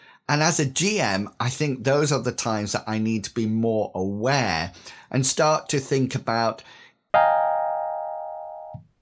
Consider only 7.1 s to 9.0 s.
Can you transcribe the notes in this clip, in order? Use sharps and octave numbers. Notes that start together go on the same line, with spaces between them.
D#5 F5 G5 G#5 A#5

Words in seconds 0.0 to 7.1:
And as a GM, I think those are the times that I need to be more aware and start to think about,